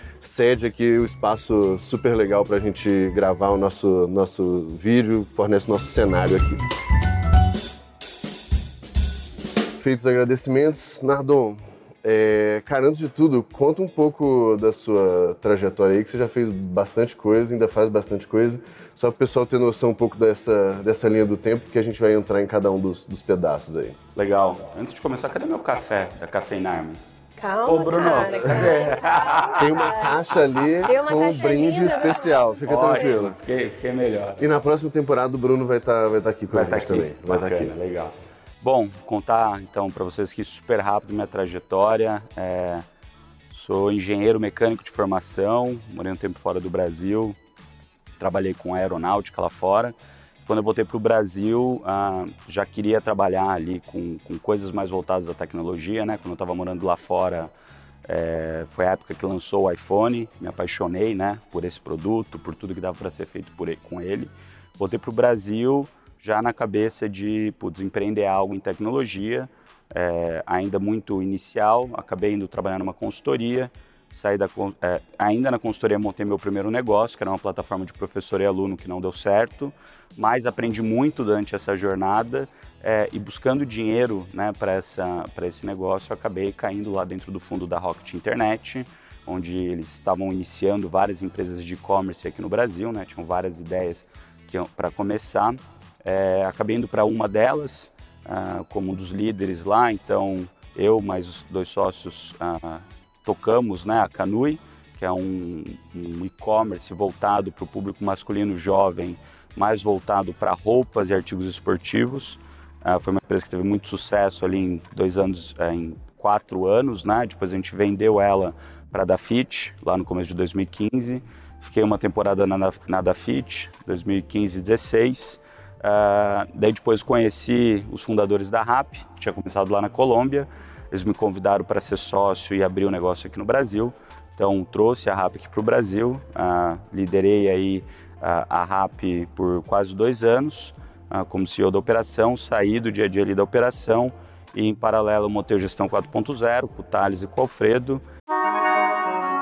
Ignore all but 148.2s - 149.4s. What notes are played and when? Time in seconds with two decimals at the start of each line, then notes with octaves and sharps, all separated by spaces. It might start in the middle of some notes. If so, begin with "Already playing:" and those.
148.28 D#4 F#4
148.44 G#3 F#5 A#5
148.54 G#5 C#6
148.59 D#4 F#4 F#5 A#5
148.75 G#3
148.90 D#4 F#4
149.05 F#3
149.20 C#4 F#4